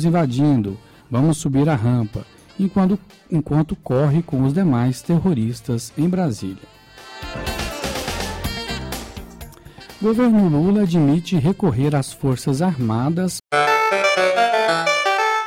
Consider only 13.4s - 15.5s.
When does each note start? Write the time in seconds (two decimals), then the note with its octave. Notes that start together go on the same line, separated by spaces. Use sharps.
13.52 D3
13.67 A4
13.91 G3
14.03 D5
14.17 F#3
14.37 A#3
14.53 A3
14.68 E3
14.86 D5
15.05 G4
15.18 A4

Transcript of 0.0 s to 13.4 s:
invadindo, Vamos subir a rampa, enquanto, enquanto corre com os demais terroristas em Brasília. Governo Lula admite recorrer às Forças Armadas